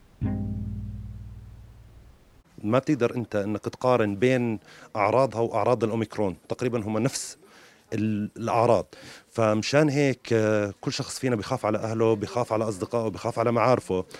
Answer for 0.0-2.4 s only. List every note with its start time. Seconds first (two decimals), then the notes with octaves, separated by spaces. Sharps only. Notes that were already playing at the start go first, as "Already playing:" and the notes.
0.21 A#1 G2 G#3 C4